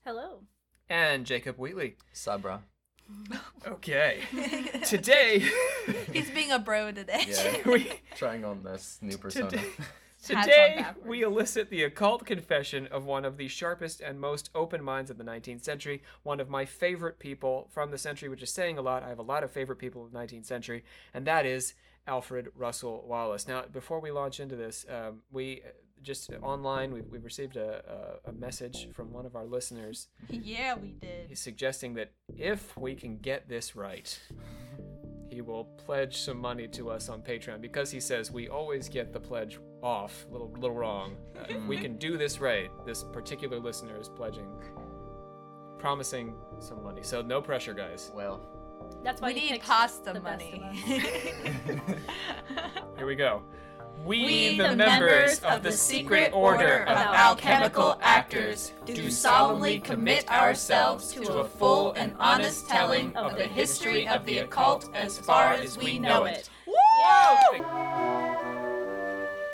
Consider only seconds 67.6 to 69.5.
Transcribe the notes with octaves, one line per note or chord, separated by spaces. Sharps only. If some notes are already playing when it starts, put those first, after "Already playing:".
Already playing: C#3 E4
F#5
B2 F#5
E5
B2 D5
D5
G2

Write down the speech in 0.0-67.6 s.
Hello. and Jacob Wheatley. Sabra. Okay, today He's being a bro today. Yeah. we. Trying on this new persona. Today, Hats on Today, we elicit the occult confession of one of the sharpest and most open minds of the 19th century, one of my favorite people from the century, which is saying a lot. I have a lot of favorite people of the 19th century, and that is Alfred Russel Wallace. Now, before we launch into this, um, we uh, just online, we, we received a, a, a message from one of our listeners yeah, we did. He's suggesting that if we can get this right, he will pledge some money to us on Patreon because he says we always get the pledge off, a little, little wrong. Uh, we can do this right, this particular listener is pledging, promising some money. So no pressure, guys. Well, That's why We need picked pasta the money. Here we go. We, We, the, members of the secret order of alchemical actors, do solemnly commit ourselves to a full and honest telling of the history of the occult as far as we know it. Woo! That